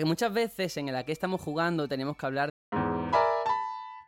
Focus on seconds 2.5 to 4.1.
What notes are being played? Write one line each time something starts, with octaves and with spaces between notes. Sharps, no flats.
E2 G#2
A#4 D5 E5 G#5 B5
A5 B5